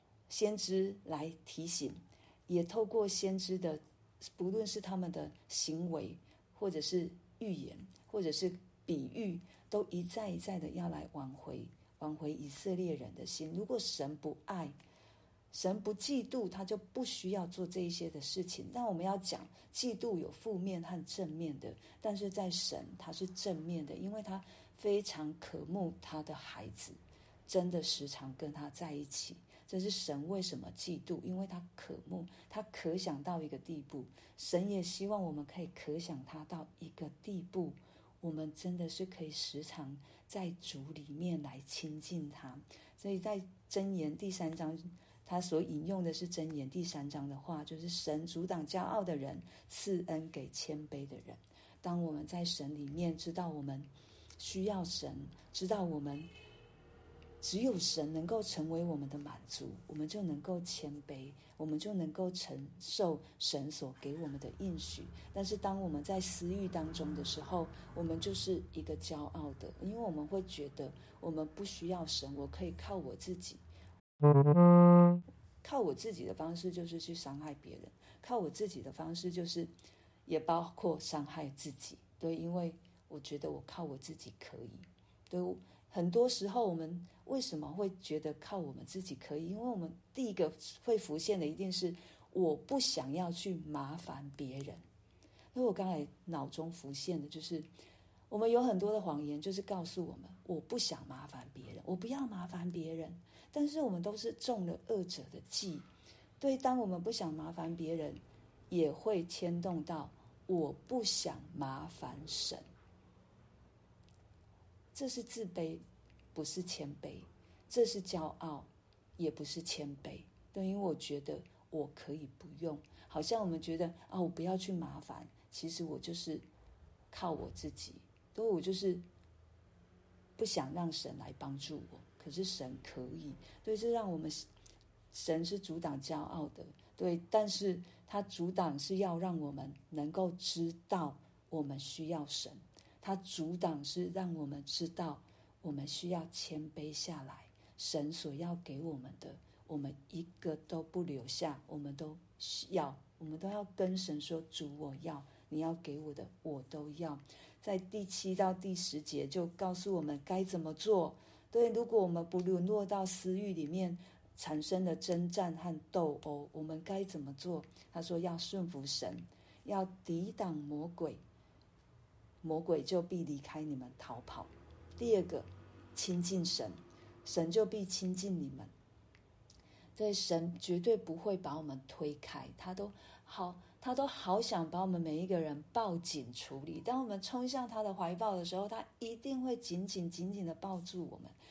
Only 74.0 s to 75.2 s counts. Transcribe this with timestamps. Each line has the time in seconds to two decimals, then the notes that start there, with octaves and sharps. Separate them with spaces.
74.22 D3
74.33 C#3
74.43 D3
74.54 F3